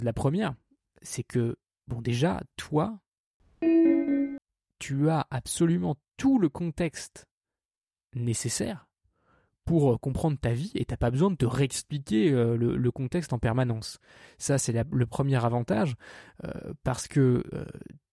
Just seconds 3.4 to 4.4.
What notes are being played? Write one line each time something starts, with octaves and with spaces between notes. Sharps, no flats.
E4
C#4
C#4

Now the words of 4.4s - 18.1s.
tu as absolument tout le contexte nécessaire pour comprendre ta vie et t'as pas besoin de te réexpliquer le, contexte en permanence. Ça c'est le premier avantage parce que